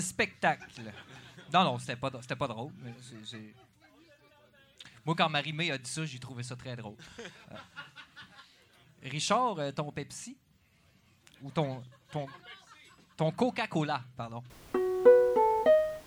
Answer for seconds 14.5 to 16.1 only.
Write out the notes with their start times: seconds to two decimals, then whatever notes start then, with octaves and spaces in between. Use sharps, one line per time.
14.74 F#4
15.05 B4
15.36 A4
15.66 D#5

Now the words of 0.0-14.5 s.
spectacle! Non, non, c'était pas, pas drôle. mais Moi, quand Marie-Mé a dit ça, j'ai trouvé ça très drôle. Euh, Richard, euh, ton Pepsi? Ou ton, ton, ton Coca-Cola, pardon,